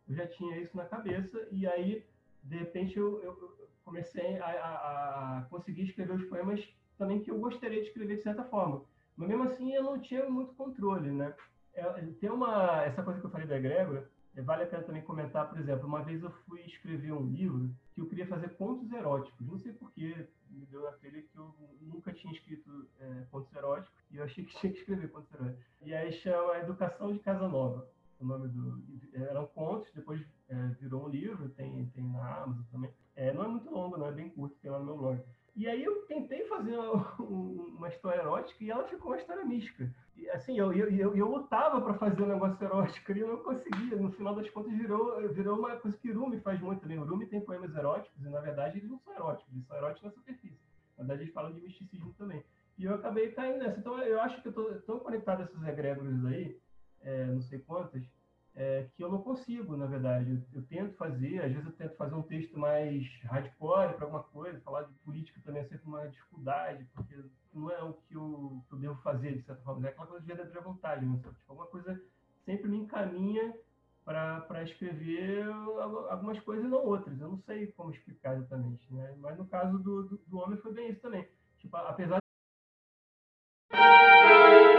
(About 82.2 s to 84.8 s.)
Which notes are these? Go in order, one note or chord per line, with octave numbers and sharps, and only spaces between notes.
A#4 G5
E4 G#4 A4 E5 F5